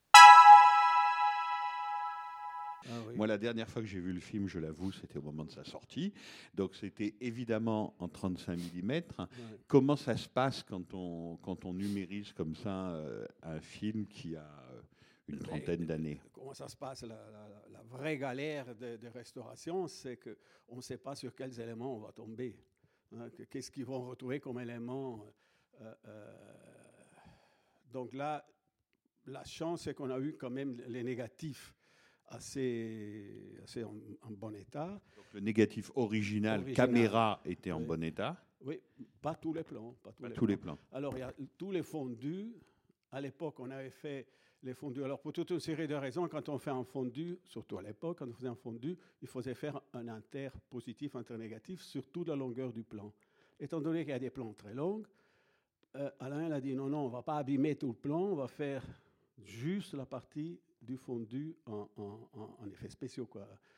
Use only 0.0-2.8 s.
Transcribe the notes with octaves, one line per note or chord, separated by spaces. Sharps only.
G#5 B5 E6